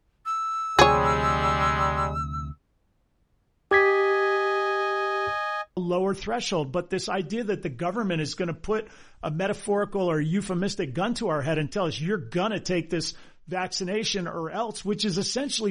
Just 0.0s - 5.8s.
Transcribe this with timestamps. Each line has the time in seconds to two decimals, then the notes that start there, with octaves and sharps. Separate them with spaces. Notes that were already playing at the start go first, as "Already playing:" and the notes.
0.25 E6
0.79 D2 C3 F3 G3 G#3 G#4 C#5
3.71 G4 D#5 G#5 G#6 B6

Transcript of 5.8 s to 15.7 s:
lower threshold. But this idea that the government is going to put a metaphorical or euphemistic gun to our head and tell us you're going to take this vaccination or else, which is essentially